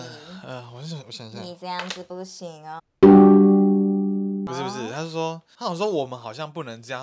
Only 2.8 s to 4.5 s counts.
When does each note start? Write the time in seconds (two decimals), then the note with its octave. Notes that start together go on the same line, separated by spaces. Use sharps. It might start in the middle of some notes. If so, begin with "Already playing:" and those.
3.03 G3 D4 F#4 G4